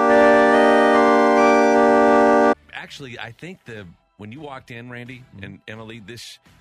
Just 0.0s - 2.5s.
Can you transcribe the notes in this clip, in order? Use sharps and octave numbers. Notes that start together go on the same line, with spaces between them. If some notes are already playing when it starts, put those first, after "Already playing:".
Already playing: A#3 D4 G4
D5
D#5
C6
D6